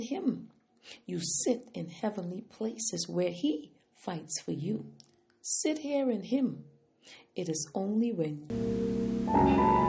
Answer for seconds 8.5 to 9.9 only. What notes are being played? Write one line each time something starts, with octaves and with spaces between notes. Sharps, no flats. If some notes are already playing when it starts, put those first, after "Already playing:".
Already playing: C2 A#2
A5
C#2 C#3 F#3 A#3 G#5 A#5
A5 B5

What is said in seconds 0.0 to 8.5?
him, you sit in heavenly places where he fights for you. Sit here in him. It is only when